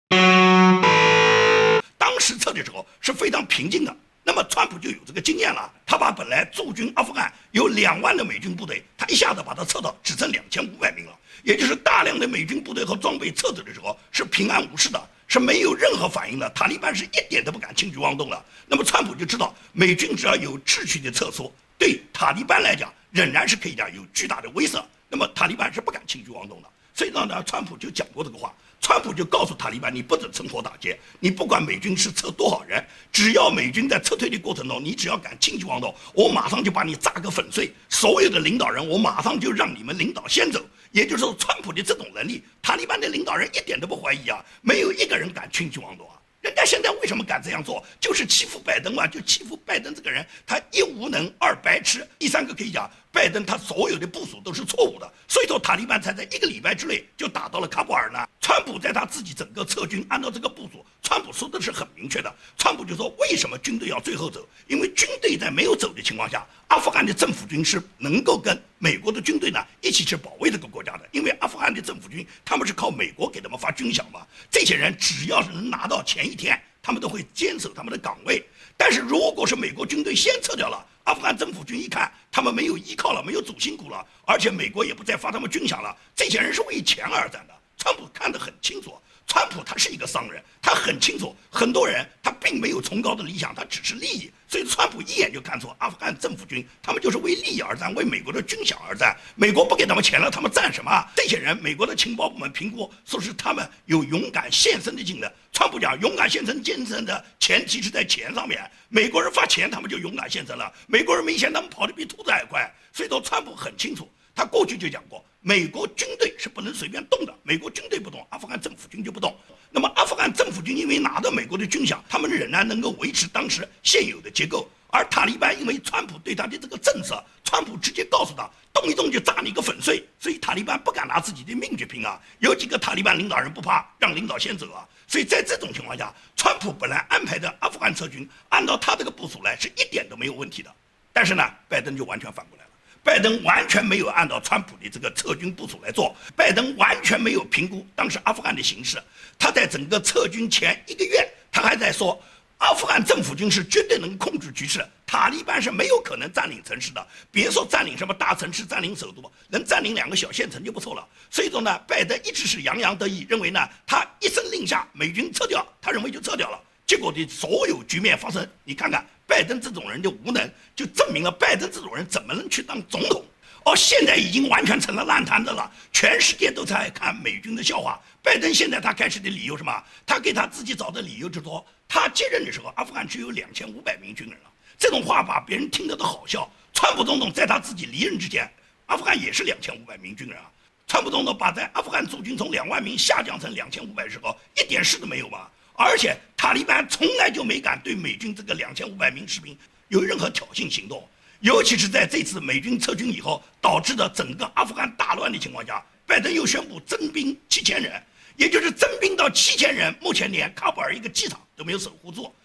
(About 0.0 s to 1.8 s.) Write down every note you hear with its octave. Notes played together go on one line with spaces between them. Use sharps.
F#3
A4 B4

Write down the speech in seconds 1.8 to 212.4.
当时撤的时候是非常平静的。那么川普就有这个经验了，他把本来驻军阿富汗有两万的美军部队，他一下子把它撤到只剩两千五百名了，也就是大量的美军部队和装备撤走的时候是平安无事的，是没有任何反应的。塔利班是一点都不敢轻举妄动了。那么川普就知道，美军只要有秩序的撤出，对塔利班来讲仍然是可以讲有巨大的威慑。那么塔利班是不敢轻举妄动的。所以呢，川普就讲过这个话。川普就告诉塔利班，你不准趁火打劫，你不管美军是撤多少人，只要美军在撤退的过程中，你只要敢轻举妄动，我马上就把你炸个粉碎。所有的领导人，我马上就让你们领导先走，也就是说，川普的这种能力，塔利班的领导人一点都不怀疑啊，没有一个人敢轻举妄动啊。人家现在为什么敢这样做？就是欺负拜登嘛，就欺负拜登这个人，他一无能，二白痴，第三个可以讲，拜登他所有的部署都是错误的，所以说塔利班才在一个礼拜之内就打到了喀布尔呢。川普在他自己整个撤军，按照这个部署，川普说的是很明确的。川普就说，为什么军队要最后走？因为军队在没有走的情况下，阿富汗的政府军是能够跟美国的军队呢一起去保卫这个国家的。因为阿富汗的政府军他们是靠美国给他们发军饷嘛，这些人只要是能拿到前一天，他们都会坚守他们的岗位。但是如果是美国军队先撤掉了，阿富汗政府军一看他们没有依靠了，没有主心骨了，而且美国也不再发他们军饷了，这些人是为钱而战的。川普看得很清楚，川普他是一个商人，他很清楚很多人他并没有崇高的理想，他只是利益。所以川普一眼就看出阿富汗政府军他们就是为利益而战，为美国的军饷而战。美国不给他们钱了，他们战什么？这些人，美国的情报部门评估说是他们有勇敢献身的精神。川普讲勇敢献身精神的前提是在钱上面，美国人发钱他们就勇敢献身了。美国人没钱，他们跑得比兔子还快。所以说川普很清楚。他过去就讲过，美国军队是不能随便动的。美国军队不动，阿富汗政府军就不动。那么阿富汗政府军因为拿到美国的军饷，他们仍然能够维持当时现有的结构。而塔利班因为川普对他的这个政策，川普直接告诉他，动一动就炸你个粉碎，所以塔利班不敢拿自己的命去拼啊。有几个塔利班领导人不怕，让领导先走啊。所以在这种情况下，川普本来安排的阿富汗撤军，按照他这个部署来，是一点都没有问题的。但是呢，拜登就完全反过来了。拜登完全没有按照川普的这个撤军部署来做，拜登完全没有评估当时阿富汗的形势。他在整个撤军前一个月，他还在说，阿富汗政府军是绝对能控制局势，塔利班是没有可能占领城市的。别说占领什么大城市、占领首都，能占领两个小县城就不错了。所以说呢，拜登一直是洋洋得意，认为呢，他一声令下，美军撤掉，他认为就撤掉了。结果的所有局面发生，你看看。拜登这种人的无能，就证明了拜登这种人怎么能去当总统。哦，现在已经完全成了烂摊子了，全世界都在看美军的笑话。拜登现在他开始的理由什么？他给他自己找的理由就是说，他接任的时候，阿富汗只有两千五百名军人了。这种话把别人听得都好笑。川普总统在他自己离任之前，阿富汗也是两千五百名军人啊。川普总统把在阿富汗驻军从两万名下降成两千五百时候，一点事都没有吧？而且塔利班从来就没敢对美军这个两千五百名士兵有任何挑衅行动，尤其是在这次美军撤军以后导致的整个阿富汗大乱的情况下，拜登又宣布增兵七千人，也就是增兵到七千人，目前连喀布尔一个机场都没有守护住。